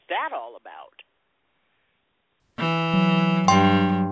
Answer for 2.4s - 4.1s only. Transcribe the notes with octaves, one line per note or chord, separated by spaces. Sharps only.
E3
F#3
G2 G5 C6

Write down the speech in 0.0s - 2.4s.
that all about?